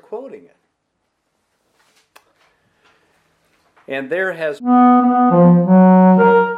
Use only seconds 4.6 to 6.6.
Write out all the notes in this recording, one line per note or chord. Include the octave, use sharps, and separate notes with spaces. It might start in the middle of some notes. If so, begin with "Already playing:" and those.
B3
B3
F3
F#3
A#4